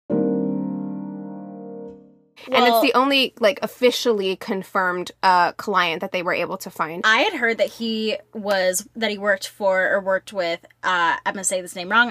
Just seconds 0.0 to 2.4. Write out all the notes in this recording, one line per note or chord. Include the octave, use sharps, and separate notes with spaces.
D#3 G3 A#3 C4 D4